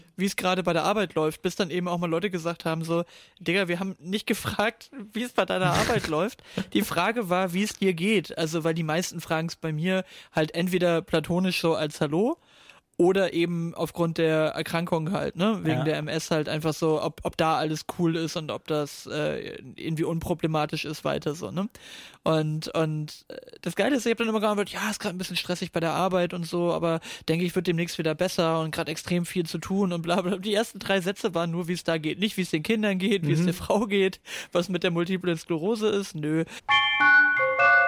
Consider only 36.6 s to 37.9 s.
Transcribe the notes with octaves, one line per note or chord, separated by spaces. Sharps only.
G#5 C#6 A6 C7 D7 G7
D4 G#5 C#6 F#6
C5 C#6 C7
C#5 F5 D6 F#6 C7 E7